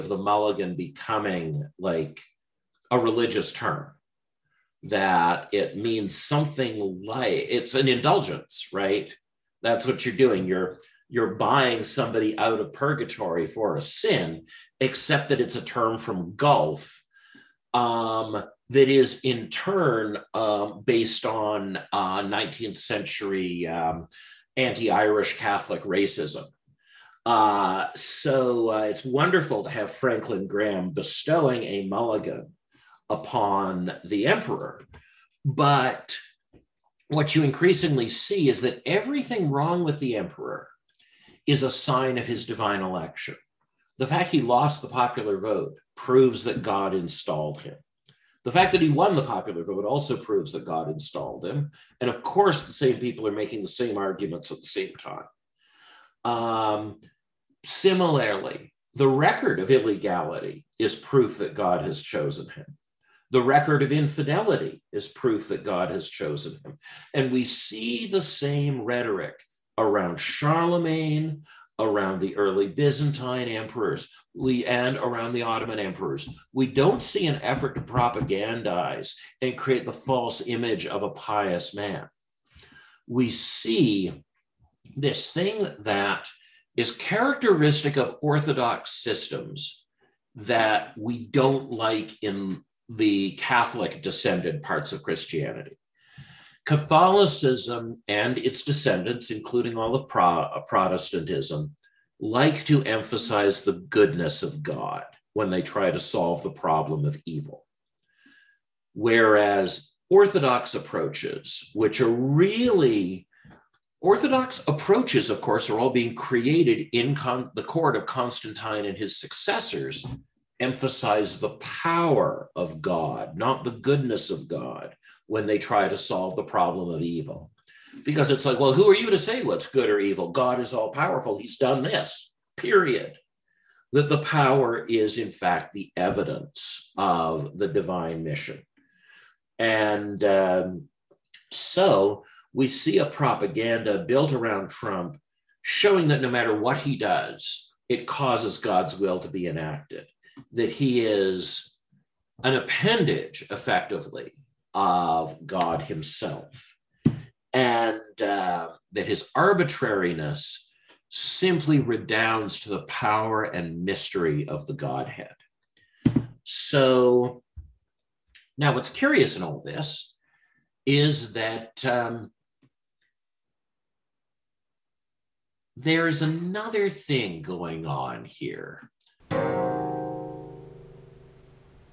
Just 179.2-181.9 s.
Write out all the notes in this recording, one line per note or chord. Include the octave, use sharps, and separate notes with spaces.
C3 D#3 F#3 G#3 C4 G4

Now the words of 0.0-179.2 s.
of the mulligan becoming like a religious term that it means something like it's an indulgence, right? That's what you're doing. You're you're buying somebody out of purgatory for a sin, except that it's a term from Gulf um, that is in turn um, based on uh, 19th century um, anti-Irish Catholic racism. Uh, so uh, it's wonderful to have Franklin Graham bestowing a mulligan upon the emperor, but what you increasingly see is that everything wrong with the emperor is a sign of his divine election. The fact he lost the popular vote proves that God installed him. The fact that he won the popular vote also proves that God installed him. And of course, the same people are making the same arguments at the same time. Um, similarly, the record of illegality is proof that God has chosen him. The record of infidelity is proof that God has chosen him. And we see the same rhetoric around Charlemagne, around the early Byzantine emperors, we, and around the Ottoman emperors. We don't see an effort to propagandize and create the false image of a pious man. We see this thing that is characteristic of Orthodox systems that we don't like in the Catholic descended parts of Christianity. Catholicism and its descendants, including all of Pro- Protestantism, like to emphasize the goodness of God when they try to solve the problem of evil. Whereas Orthodox approaches, which are really Orthodox approaches, of course, are all being created in con- the court of Constantine and his successors, emphasize the power of God, not the goodness of God, when they try to solve the problem of evil. Because it's like, well, who are you to say what's good or evil? God is all powerful. He's done this, period. That the power is, in fact, the evidence of the divine mission. And um, so, we see a propaganda built around Trump showing that no matter what he does, it causes God's will to be enacted, that he is an appendage, effectively, of God himself, and uh, that his arbitrariness simply redounds to the power and mystery of the Godhead. So, now what's curious in all this is that um, there's another thing going on here